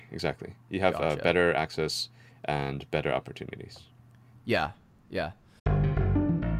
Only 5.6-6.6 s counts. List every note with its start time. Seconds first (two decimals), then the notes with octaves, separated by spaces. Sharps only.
5.66 G1
5.83 C3
5.96 F#1
6.15 D4
6.29 E3
6.42 A1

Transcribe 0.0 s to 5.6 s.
Exactly. You have uh, gotcha. uh, better access and better opportunities. Yeah. Yeah.